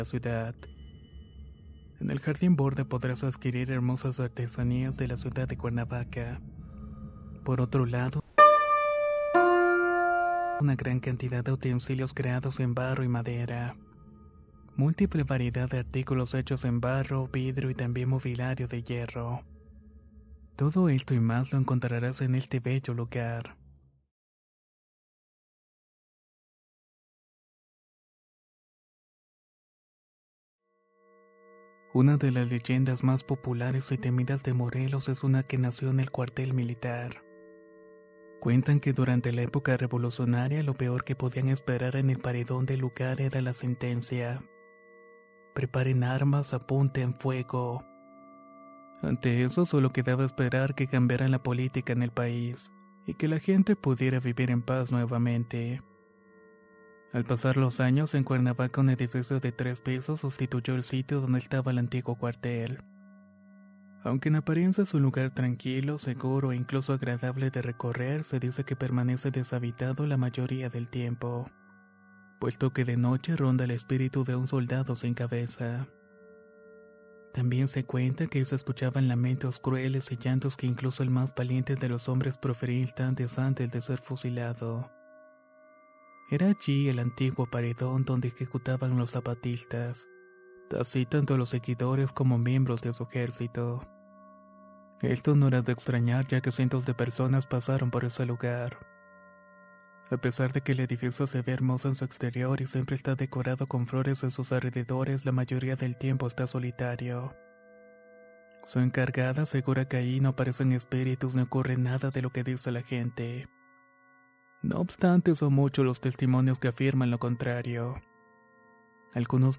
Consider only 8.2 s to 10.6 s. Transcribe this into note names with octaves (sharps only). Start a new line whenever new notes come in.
D5
F4